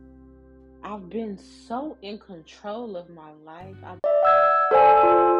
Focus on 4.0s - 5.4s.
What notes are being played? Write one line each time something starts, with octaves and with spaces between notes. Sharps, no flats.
D5 E5
F#5 E6 G#6
A4 C5 D5 G#5
F4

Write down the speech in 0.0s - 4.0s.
I've been so in control of my life. I've